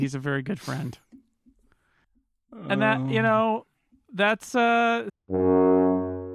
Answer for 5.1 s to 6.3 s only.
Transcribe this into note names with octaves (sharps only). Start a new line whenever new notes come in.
F#2